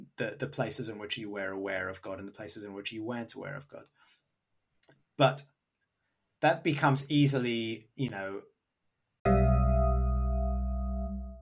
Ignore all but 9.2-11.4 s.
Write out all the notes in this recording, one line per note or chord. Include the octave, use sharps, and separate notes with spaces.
B1 G3 E5 F5 D#6